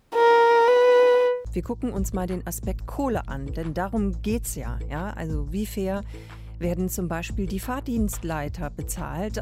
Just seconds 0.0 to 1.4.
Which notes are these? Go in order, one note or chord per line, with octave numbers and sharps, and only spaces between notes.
A#4
B4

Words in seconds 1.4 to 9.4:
Wir gucken uns mal den Aspekt Kohle an, denn darum geht's ja. ja? Also wie fair werden zum Beispiel die Fahrdienstleiter bezahlt.